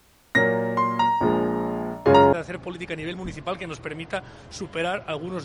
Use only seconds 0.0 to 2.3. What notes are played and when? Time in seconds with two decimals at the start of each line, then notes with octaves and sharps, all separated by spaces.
0.35 A#2 F#3 A#3 A#6
0.77 C6
0.99 A#5
1.21 A#1 A#2 F3 G#3
2.06 F#2 C#3 G#3 C#4 F4 G#5
2.14 A#5